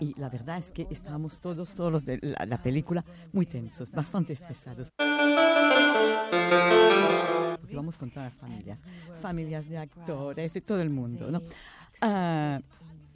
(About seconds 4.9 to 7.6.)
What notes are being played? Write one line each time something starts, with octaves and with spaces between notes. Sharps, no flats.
D4
D4
E4
D4
C4
D4
A3
F3
F3
A3
G3
E3
F3
E3